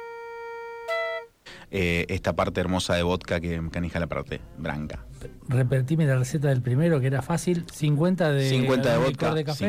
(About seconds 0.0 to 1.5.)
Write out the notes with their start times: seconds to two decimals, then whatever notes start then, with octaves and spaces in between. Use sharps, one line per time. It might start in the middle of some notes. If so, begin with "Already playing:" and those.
Already playing: A#4
0.88 E5